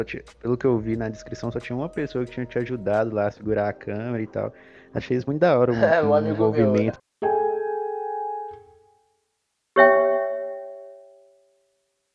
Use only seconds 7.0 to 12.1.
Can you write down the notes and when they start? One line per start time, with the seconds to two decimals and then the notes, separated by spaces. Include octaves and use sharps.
7.22 G#4 A4 G5 G#5
9.76 G4 C#5 E5 G5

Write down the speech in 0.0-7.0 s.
Tinha, pelo que eu vi na descrição, só tinha uma pessoa que tinha te ajudado lá a segurar a câmera e tal. Achei isso muito da hora, um, é, um envolvimento.